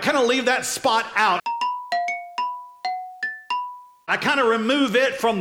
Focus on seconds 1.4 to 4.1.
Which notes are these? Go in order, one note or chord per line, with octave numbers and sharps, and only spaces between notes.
A#5
B5
F5
C#7
B5
F#5
A6
B5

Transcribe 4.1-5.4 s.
I kind of remove it from